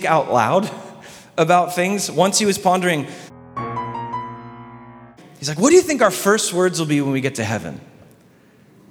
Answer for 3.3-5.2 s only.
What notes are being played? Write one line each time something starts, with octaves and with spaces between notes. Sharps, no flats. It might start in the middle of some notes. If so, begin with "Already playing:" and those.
Already playing: E1 E2
B1 A#2 A#3 C#6
B5
A#5
B5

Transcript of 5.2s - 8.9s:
he's like, What do you think our first words will be when we get to heaven?